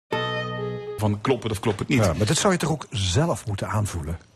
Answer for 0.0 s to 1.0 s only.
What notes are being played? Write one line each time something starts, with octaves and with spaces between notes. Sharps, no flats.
B1 A4 D#5
G#4